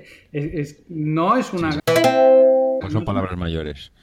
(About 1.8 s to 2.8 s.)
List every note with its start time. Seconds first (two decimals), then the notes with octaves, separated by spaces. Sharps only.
1.87 E3
1.96 E4
2.04 C4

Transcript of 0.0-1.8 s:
no es una...